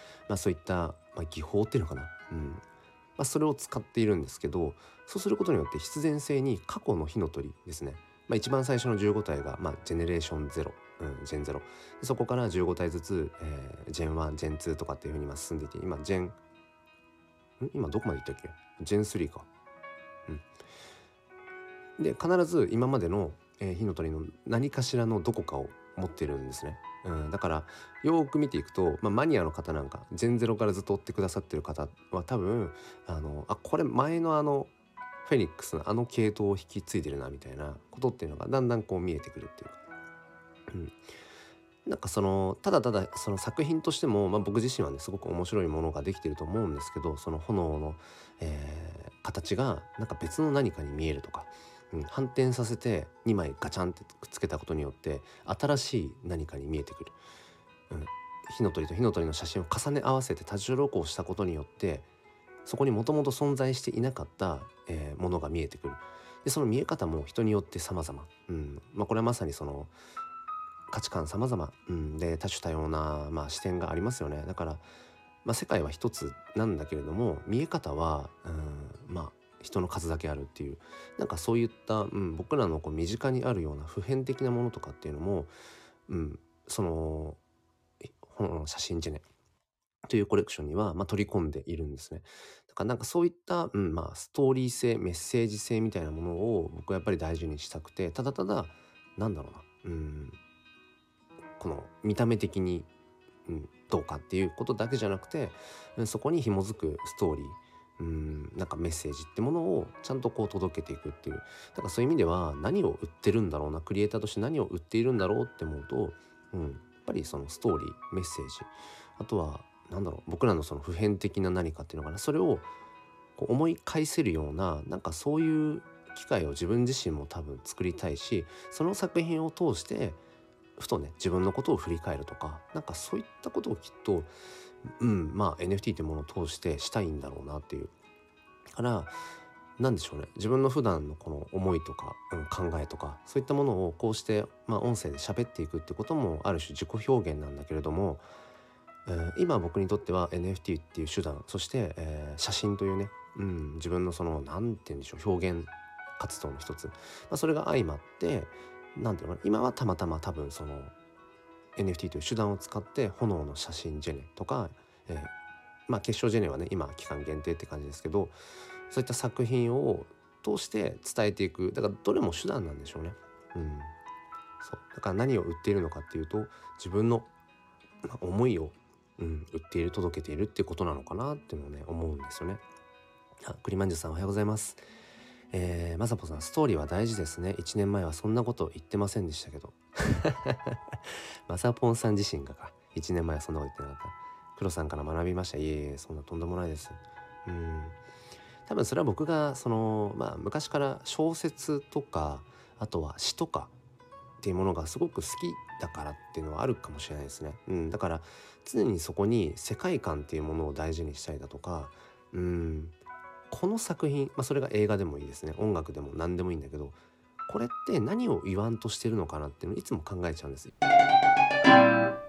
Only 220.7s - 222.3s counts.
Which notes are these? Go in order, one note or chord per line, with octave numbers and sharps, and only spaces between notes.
F#5
F5
F#5
G5
F#5
G#5
D5
A#2 G3 C4 E4 D5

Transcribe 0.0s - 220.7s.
まあ、そういった、まあ、技法っていうのかな、うん。まあ、それを使っているんですけどそうすることによって必然性に過去の火の鳥ですね。まあ、一番最初の15体が、まあ、ジェネレーション0、うん、ジェン0 そこから15体ずつ、えー、ジェン1ジェン2とかっていうふうに今進んでいて今ジェン 今どこまでいったっけ？ジェン3か。うん、で必ず今までの、えー、火の鳥の何かしらのどこかを持ってるんですね。うん、だからよく見ていくと、まあ、マニアの方なんかジェンゼロからずっと追ってくださってる方は多分あのあこれ前のあのフェニックスのあの系統を引き継いでるなみたいなことっていうのがだんだんこう見えてくるっていうか、うん、なんかそのただただその作品としても、まあ、僕自身はねすごく面白いものができてると思うんですけどその炎の、えー、形がなんか別の何かに見えるとか、うん、反転させて2枚ガチャンってくっつけたことによって新しい何かに見えてくる。うん。火の鳥と火の鳥の写真を重ね合わせて多重録をしたことによってそこにもともと存在していなかった、えー、ものが見えてくる。でその見え方も人によって様々、うん。まあ、これはまさにその価値観様々、うん、で多種多様な、まあ、視点がありますよね。だから、まあ、世界は一つなんだけれども見え方は、うん、まあ人の数だけあるっていう。なんかそういった、うん、僕らのこう身近にあるような普遍的なものとかっていうのも、うん、その写真じゃねというコレクションには、まあ、取り込んでいるんですね。だからなんかそういった、うん、まあ、ストーリー性、メッセージ性みたいなものを僕はやっぱり大事にしたくて、ただただ、なんだろうな、うん、この見た目的に、うん、どうかっていうことだけじゃなくて、そこに紐づくストーリー、うん、なんかメッセージってものをちゃんとこう届けていくっていう。だからそういう意味では何を売ってるんだろうな、クリエイターとして何を売っているんだろうって思うと、うん、やっぱりそのストーリー、メッセージ、あとはなんだろう僕らのその普遍的な何かっていうのかなそれをこう思い返せるようななんかそういう機会を自分自身も多分作りたいしその作品を通してふとね自分のことを振り返るとかなんかそういったことをきっと うんまあ NFT っていうものを通してしたいんだろうなっていう。から何でしょうね。自分の普段のこの思いとか、うん、考えとかそういったものをこうして、まあ、音声で喋っていくってこともある種自己表現なんだけれども えー、今僕にとっては NFT っていう手段そして、えー、写真というね、うん、自分のその何て言うんでしょう表現 活動の一つ、まあ、それが相まって何て言うのかな今はたまたま多分その NFT という手段を使って炎の写真ジェネとか、えー、まあ結晶ジェネはね今期間限定って感じですけどそういった作品を通して伝えていくだからどれも手段なんでしょうね。うん、そうだから何を売っているのかっていうと自分の思いをうん、売っている届けているっていうことなのかなっていうのをね思うんですよね。あクリマンジュさんおはようございます。えー、まさぽさんストーリーは大事ですね。1年前はそんなこと言ってませんでしたけど。まさぽんさん自身がか1年前はそんなこと言ってなかった。黒さんから学びました。いえいえそんなとんでもないです。うん多分それは僕がそのまあ昔から小説とかあとは詩とかっていうものがすごく好きだからっていうのはあるかもしれないですね。うん、だから常にそこに世界観っていうものを大事にしたいだとか、うん、この作品、まあ、それが映画でもいいですね。音楽でも何でもいいんだけどこれって何を言わんとしてるのかなっていうのをいつも考えちゃうんです。